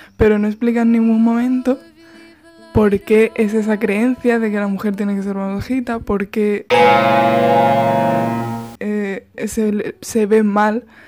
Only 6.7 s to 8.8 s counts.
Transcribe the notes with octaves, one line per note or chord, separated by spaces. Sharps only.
A#2 C#3 E3 G#3 B4 C5 G#5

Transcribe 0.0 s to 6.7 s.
Pero no explica en ningún momento por qué es esa creencia de que la mujer tiene que ser bajita, por qué